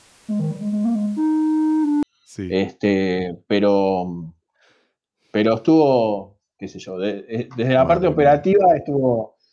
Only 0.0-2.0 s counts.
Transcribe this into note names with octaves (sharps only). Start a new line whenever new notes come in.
G#3
D#3
G3
G#3
G#3
A#3
G#3
D#4
D4